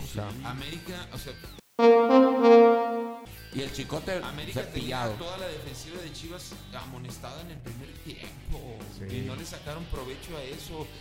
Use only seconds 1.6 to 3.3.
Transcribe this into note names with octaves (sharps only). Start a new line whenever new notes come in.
A#3
C4
A#3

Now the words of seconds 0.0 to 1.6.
O sea, América, o sea,